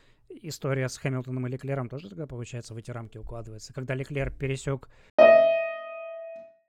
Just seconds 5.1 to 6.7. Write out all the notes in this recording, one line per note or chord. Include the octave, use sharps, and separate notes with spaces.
D#5 E5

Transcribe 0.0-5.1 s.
история с Хэмилтоном и Леклером тоже тогда, получается, в эти рамки укладывается. Когда Леклер пересек